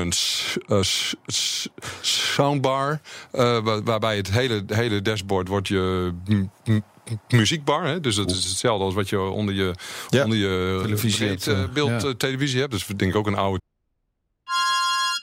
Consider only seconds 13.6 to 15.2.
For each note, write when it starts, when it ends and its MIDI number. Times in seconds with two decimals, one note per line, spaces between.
14.49 15.11 84
14.49 15.17 89
14.49 15.17 92